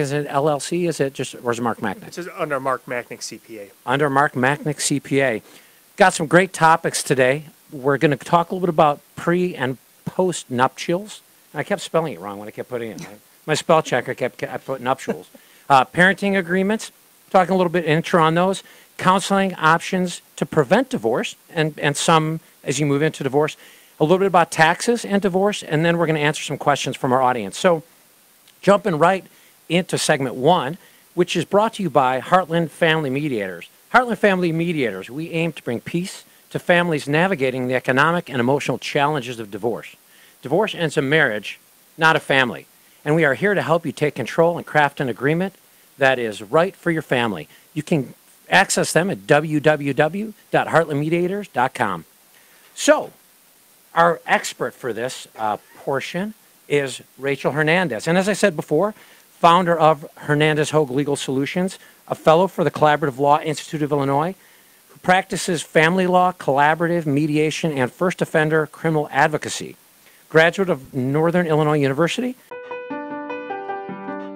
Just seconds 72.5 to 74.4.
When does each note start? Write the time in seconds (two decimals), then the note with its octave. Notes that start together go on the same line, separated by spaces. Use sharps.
72.51 B4
72.71 B4
72.90 D4
73.10 D4
73.30 B4
73.50 G4
73.69 G4
73.89 G3
74.08 D4